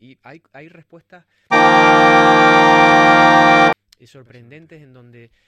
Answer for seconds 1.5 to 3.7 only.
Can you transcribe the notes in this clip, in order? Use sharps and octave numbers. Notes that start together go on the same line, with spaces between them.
D#3 F3 A#3 G5 A#5 D6